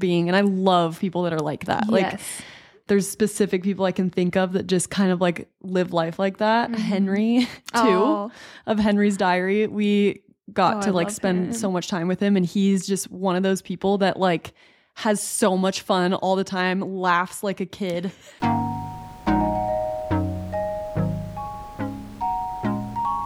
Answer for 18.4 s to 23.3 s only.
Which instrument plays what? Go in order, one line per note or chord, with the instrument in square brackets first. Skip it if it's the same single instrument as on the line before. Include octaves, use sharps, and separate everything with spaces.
[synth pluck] G#2 D#3 A#3 C#4 [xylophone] F#5 A#5
[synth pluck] A#1 A#2 G#3 D#4 [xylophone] F#5 A#5
[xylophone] D#5 G#5
F#5
D#5
[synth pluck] F#2 F#3 D#4
[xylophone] D#5 G#5
[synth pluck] G#1 G#2 D#3 F#3
[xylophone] G#5 C#6
[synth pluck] G#2 G#3 C#4
[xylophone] F#5 A#5
[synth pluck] A#2 G#3 C#4
[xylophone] A#5
G#5 C#6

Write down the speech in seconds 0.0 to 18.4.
being, and I love people that are like that. Like yes. There's specific people I can think of that just kind of like live life like that. Henry, too, Oh. of Henry's Diary. We got Oh, to I like spend him. so much time with him, and he's just one of those people that like has so much fun all the time, laughs like a kid.